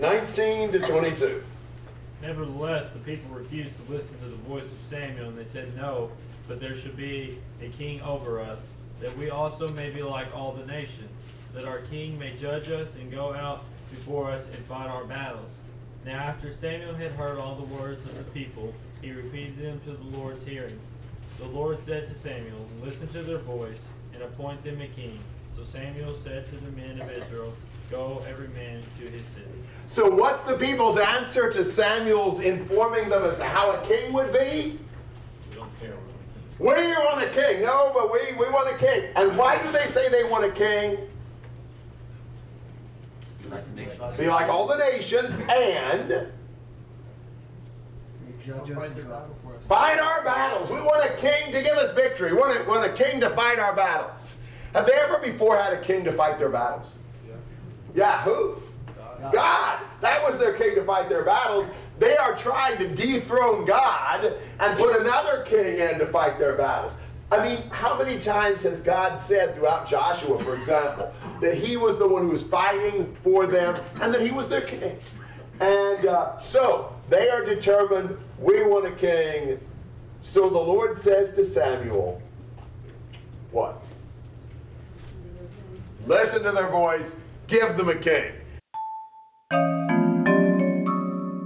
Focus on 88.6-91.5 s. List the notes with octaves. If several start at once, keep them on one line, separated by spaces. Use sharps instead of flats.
A5
E3 C#4 C#5 D#5 F5 D#6
E3 F3 A3 B3 C4 F4
F#3 C#4 G4 D5 D#5 C6
C#5
C#6 D#6 E6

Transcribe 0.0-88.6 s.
19 to 22. Nevertheless, the people refused to listen to the voice of Samuel, and they said, No, but there should be a king over us, that we also may be like all the nations, that our king may judge us and go out before us and fight our battles. Now, after Samuel had heard all the words of the people, he repeated them to the Lord's hearing. The Lord said to Samuel, Listen to their voice, and appoint them a king. So Samuel said to the men of Israel, Go every man to his city. So, what's the people's answer to Samuel's informing them as to how a king would be? We don't care. We want a king. No, but we, we want a king. And why do they say they want a king? Be like all the nations and fight our battles. We want a king to give us victory. We want a, want a king to fight our battles. Have they ever before had a king to fight their battles? Yeah, who? God. That was their king to fight their battles. They are trying to dethrone God and put another king in to fight their battles. I mean, how many times has God said throughout Joshua, for example, that he was the one who was fighting for them and that he was their king? And uh, so they are determined, we want a king. So the Lord says to Samuel, What? Listen to their voice, give them a king.